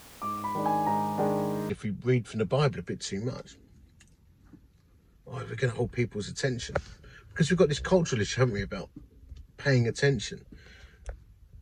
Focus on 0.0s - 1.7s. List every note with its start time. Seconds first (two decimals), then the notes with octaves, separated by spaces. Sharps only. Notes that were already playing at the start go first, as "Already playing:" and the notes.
0.22 G#2 D6
0.44 B5
0.55 D#3 G#3 D4
0.66 G#5
0.86 G#2 A#5
1.18 D#3 G#3 D4